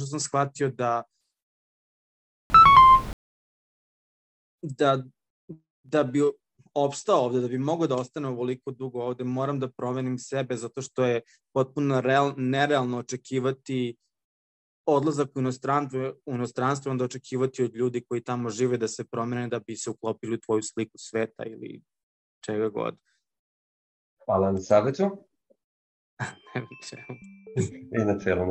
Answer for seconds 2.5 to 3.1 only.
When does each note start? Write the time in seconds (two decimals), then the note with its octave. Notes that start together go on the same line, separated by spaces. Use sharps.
2.54 E6
2.66 C#6
2.77 C6